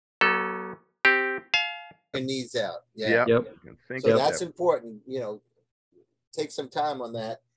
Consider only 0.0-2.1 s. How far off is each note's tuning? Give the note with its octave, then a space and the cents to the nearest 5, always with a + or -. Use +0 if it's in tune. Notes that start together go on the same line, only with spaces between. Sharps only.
F#3 +30 B3 -45 A4 +0
C4 +0 G4 +0
F5 +0 G#5 +45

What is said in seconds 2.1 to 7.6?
your knees out. Yeah. Yep. So that's important. You know, take some time on that.